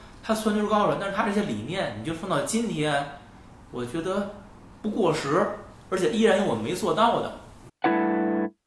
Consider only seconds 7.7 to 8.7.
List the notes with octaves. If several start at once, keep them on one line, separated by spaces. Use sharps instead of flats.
G2 G#3 A3 E4 B4 F#5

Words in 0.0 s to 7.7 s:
他传球高人，但是他这些理念，你就放到今天，我觉得不过时，而且依然有我们没做到的。